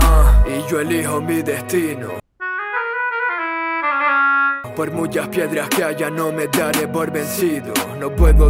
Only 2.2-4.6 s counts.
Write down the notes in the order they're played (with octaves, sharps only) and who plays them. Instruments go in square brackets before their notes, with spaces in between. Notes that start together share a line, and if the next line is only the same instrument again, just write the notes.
[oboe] F#4
G#4
B4
A#4
B4
A#4
B4
F4
E4
D4
C#4
D4
C#4